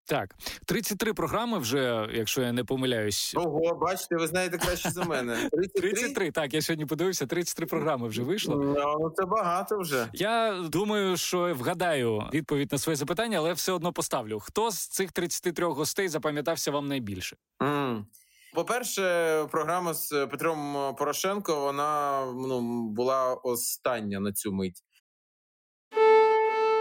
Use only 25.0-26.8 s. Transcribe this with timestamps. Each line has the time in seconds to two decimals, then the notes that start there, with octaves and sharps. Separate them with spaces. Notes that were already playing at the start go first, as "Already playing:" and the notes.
25.94 A4
26.47 A4